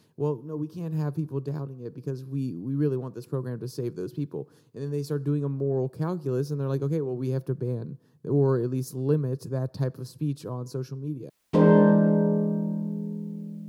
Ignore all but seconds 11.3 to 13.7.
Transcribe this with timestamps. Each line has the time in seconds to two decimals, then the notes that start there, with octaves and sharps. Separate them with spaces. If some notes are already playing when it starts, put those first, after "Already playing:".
11.53 E3 G#3 D4 A#4 C5